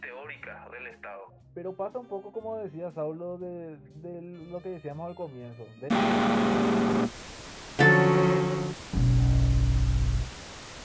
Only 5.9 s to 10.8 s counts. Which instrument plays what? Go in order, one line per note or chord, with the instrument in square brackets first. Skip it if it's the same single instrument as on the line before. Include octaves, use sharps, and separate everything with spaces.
[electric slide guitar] A#2 G3 G#3 G4
[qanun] D3 A4 [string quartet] F3 F#3 C#4
[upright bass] F#1 B1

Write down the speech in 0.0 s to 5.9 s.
Teórica del Estado. Pero pasa un poco como decía Saulo de, de lo que decíamos al comienzo, de